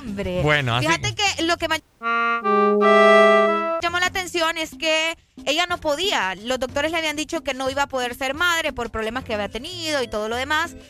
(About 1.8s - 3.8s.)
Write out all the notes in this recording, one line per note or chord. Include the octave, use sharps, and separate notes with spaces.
A#3
G#3 G4
G4 E5
E4